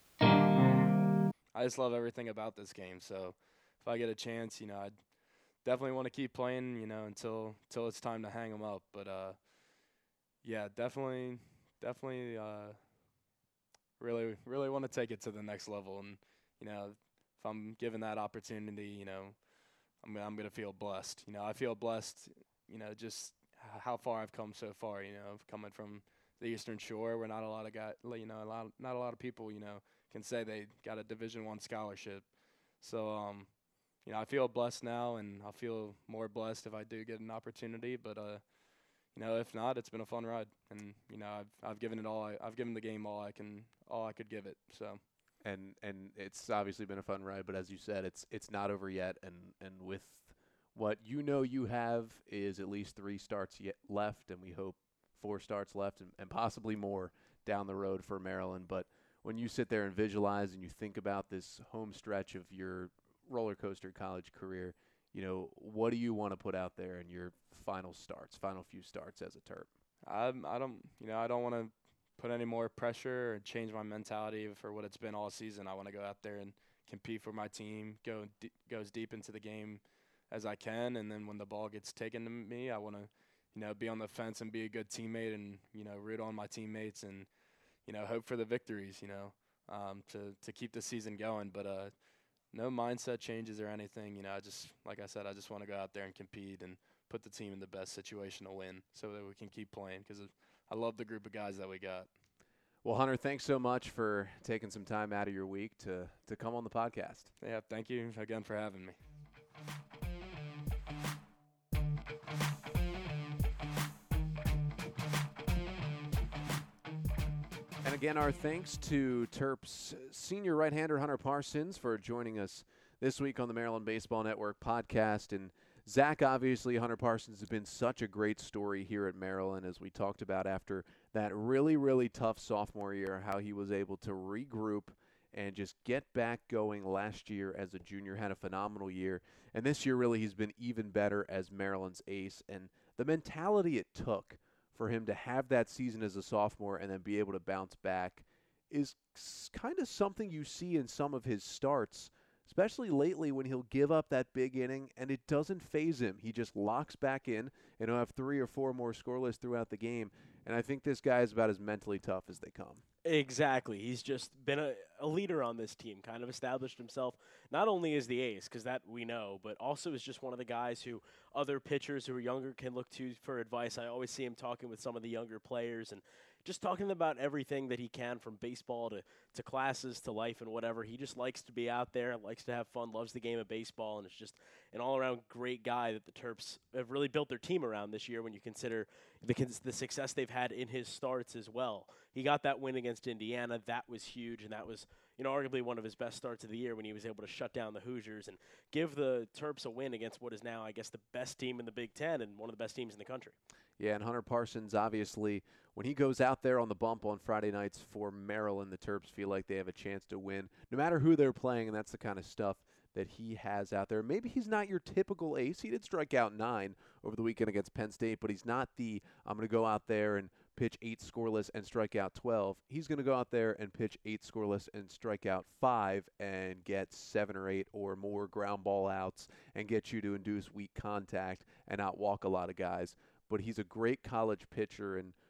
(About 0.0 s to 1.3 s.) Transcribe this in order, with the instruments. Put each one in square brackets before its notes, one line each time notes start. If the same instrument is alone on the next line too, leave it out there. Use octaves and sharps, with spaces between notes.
[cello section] A#2 D3 [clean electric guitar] D#3 G3 A#3 D#4
[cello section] C3